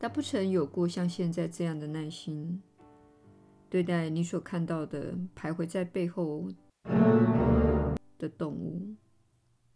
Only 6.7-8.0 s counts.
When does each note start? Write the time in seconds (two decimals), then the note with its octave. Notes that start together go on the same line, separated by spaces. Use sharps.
6.87 A#2 C#3 F#3 A3
7.31 F1 D2 D#3 G3 A#3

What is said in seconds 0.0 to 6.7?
他不曾有过像现在这样的耐心对待你所看到的徘徊在背后